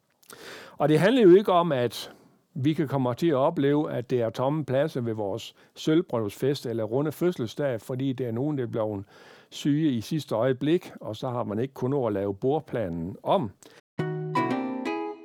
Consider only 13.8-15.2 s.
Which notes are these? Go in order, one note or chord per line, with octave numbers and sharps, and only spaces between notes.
D#3 F#4
B1 D3 E4 F#4 B5
A#3 C4 D4 G4
E4 G#4